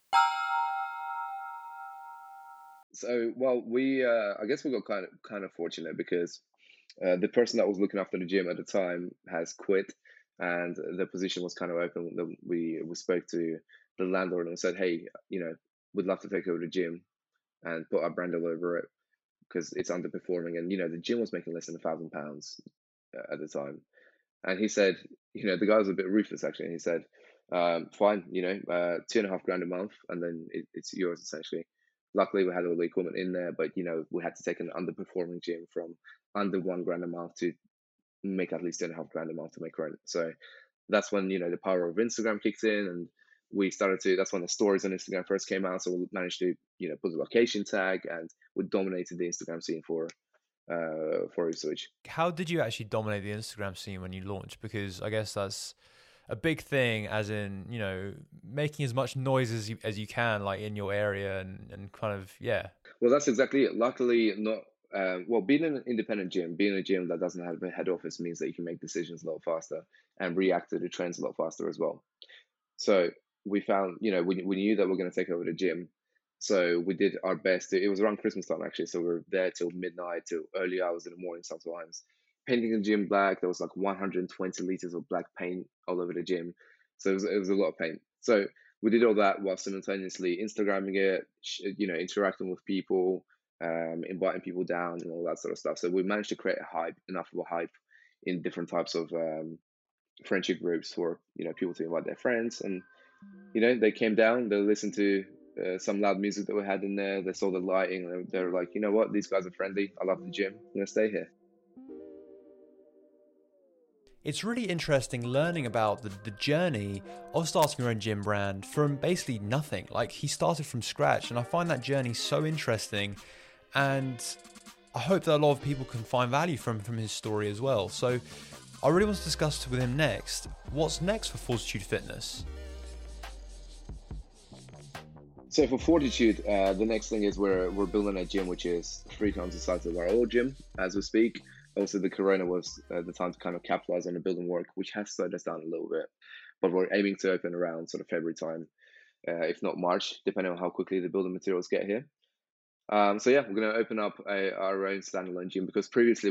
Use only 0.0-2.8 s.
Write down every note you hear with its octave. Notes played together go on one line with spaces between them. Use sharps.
G5 A#5 E6 F6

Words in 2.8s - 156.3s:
So, well, we uh, I guess we got kind of kind of fortunate because uh, the person that was looking after the gym at the time has quit, and the position was kind of open. We we spoke to the landlord and said, "Hey, you know, we'd love to take over the gym and put our brand all over it because it's underperforming." And you know, the gym was making less than a thousand pounds uh, at the time, and he said, you know, the guy was a bit ruthless actually. And he said, um, "Fine, you know, uh, two and a half grand a month, and then it, it's yours essentially." luckily we had all the equipment in there, but you know we had to take an underperforming gym from under one grand a month to make at least two and a half grand a month to make rent. So that's when you know the power of Instagram kicked in, and we started to. That's when the stories on Instagram first came out. So we managed to you know put the location tag, and we dominated the Instagram scene for uh for research. How did you actually dominate the Instagram scene when you launched? Because I guess that's a big thing as in you know making as much noise as you as you can like in your area and and kind of yeah well that's exactly it luckily not um, well being an independent gym being a gym that doesn't have a head office means that you can make decisions a lot faster and react to the trends a lot faster as well so we found you know we, we knew that we are going to take over the gym so we did our best it was around christmas time actually so we are there till midnight till early hours in the morning sometimes painting the gym black. There was like 120 liters of black paint all over the gym. So it was, it was a lot of paint. So we did all that while simultaneously Instagramming it, you know, interacting with people, um, inviting people down and all that sort of stuff. So we managed to create a hype, enough of a hype in different types of um, friendship groups for you know people to invite their friends, and you know they came down, they listened to uh, some loud music that we had in there. They saw the lighting. They were like, you know what? These guys are friendly. I love the gym. I'm gonna stay here. It's really interesting learning about the, the journey of starting your own gym brand from basically nothing. Like he started from scratch, and I find that journey so interesting. And I hope that a lot of people can find value from from his story as well. So I really want to discuss with him next. What's next for Fortitude Fitness? So for Fortitude, uh, the next thing is we're we're building a gym which is three times the size of our old gym as we speak. Also the corona was uh, the time to kind of capitalize on the building work which has slowed us down a little bit but we're aiming to open around sort of february time uh, if not march depending on how quickly the building materials get here. Um, so yeah we're going to open up a, our own standalone gym because previously